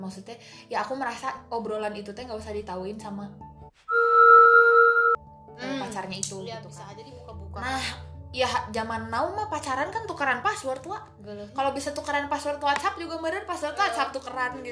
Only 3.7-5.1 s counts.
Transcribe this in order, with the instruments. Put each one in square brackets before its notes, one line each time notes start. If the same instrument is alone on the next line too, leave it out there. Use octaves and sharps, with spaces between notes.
[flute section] A#4 E6 F6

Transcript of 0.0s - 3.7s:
Maksudnya ya aku merasa obrolan itu teh nggak usah ditauin sama